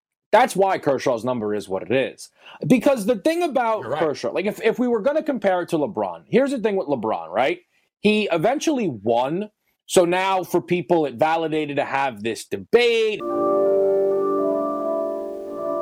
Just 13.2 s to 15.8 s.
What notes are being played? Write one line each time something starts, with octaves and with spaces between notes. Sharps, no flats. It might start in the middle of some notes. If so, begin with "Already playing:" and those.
Already playing: A#2 D4
G2 D3 F3 G4
A4
A#4
A4
D4
A2 F3 E4
D4
E4
A#2 F3 D4
E4
D4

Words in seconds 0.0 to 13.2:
that's why Kershaw's number is what it is. Because the thing about right. Kershaw, like if, if we were going to compare it to LeBron, here's the thing with LeBron, right? He eventually won. So now for people, it validated to have this debate.